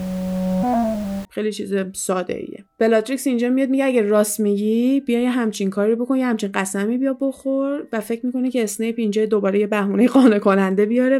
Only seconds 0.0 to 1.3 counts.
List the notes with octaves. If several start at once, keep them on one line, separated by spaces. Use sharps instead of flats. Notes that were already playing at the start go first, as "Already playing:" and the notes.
Already playing: F#3
B3
A#3
A3
G#3
G3